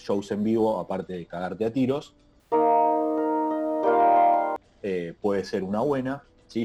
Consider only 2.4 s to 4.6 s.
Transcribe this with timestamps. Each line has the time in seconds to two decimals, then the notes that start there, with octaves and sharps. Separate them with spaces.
2.52 A#3 D#4 A#4
2.84 C5
3.17 A#4
3.51 D#5
3.83 G3 A#3 F4 G5
3.93 F5
4.00 G5
4.16 C6
4.33 C6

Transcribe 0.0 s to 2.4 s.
shows en vivo, aparte de cagarte a tiros,